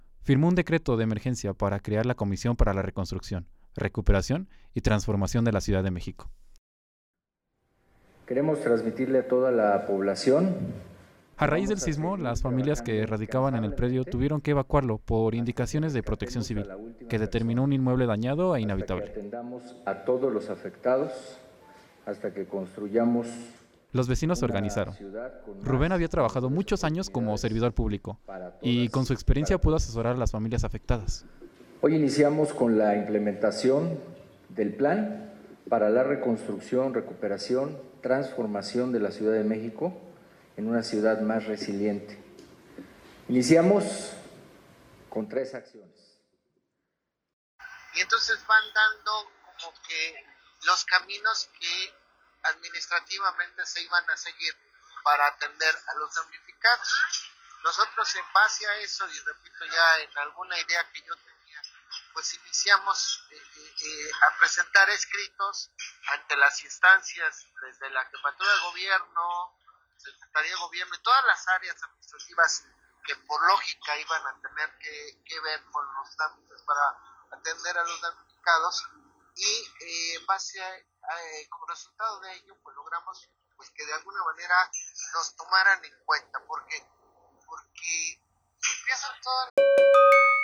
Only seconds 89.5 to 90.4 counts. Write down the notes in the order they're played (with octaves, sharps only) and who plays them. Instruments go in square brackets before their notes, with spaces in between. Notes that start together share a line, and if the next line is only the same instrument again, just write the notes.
[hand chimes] C#5
C#5
D#6
C#7